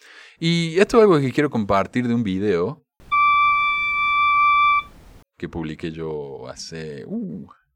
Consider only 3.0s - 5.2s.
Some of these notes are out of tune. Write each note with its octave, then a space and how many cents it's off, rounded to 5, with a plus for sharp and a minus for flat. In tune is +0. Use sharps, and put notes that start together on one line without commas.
D6 -10